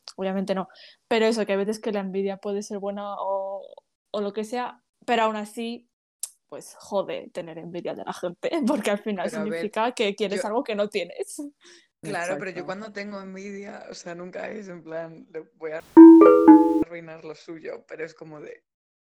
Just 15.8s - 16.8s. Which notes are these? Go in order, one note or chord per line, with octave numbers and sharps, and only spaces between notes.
E4
G#4 B4
D#4